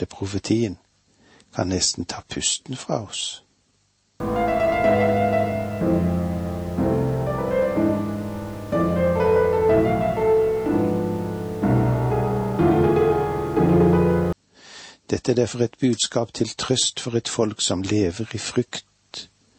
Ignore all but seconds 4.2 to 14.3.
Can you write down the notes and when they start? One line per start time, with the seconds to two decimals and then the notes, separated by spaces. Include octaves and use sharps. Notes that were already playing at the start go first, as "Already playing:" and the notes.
Already playing: A1 A2 G#3 B3
4.36 F5
4.48 E5
4.60 E5
4.72 F5
4.83 G#2 G#3 B3 E5
4.95 F5
5.00 E5
5.16 F5
5.33 E5
5.81 F2 E3 G#3 C4
6.78 C2 C3 E3 A3 C4
7.26 D5
7.38 B4
7.51 C5
7.62 D5
7.75 G#2 E3 G#3 D4
8.72 F2 E3 G#3 D5
8.96 C5
9.15 A4
9.20 B4
9.36 B4
9.53 A4
9.69 B1 A2 E3 E5
9.85 F5
10.01 E5
10.17 A4
10.66 G#2 F3 B3 D4
11.62 C2 B2 A3 D4
12.11 G#4
12.59 E2 D3 A3 F4
12.71 F4
12.84 G#4
12.96 G#4
13.56 F2 D3 F3 G#4
13.69 F4
13.80 G#4
13.93 B4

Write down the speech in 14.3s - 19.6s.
Dette er derfor et budskap til trøst for et folk som lever i frykt